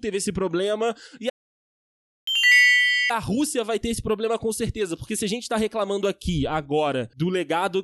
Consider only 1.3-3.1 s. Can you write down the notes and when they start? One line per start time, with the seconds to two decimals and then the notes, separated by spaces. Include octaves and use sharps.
2.27 G7
2.35 F7
2.43 B6
2.52 C#7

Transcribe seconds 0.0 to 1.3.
teve esse problema e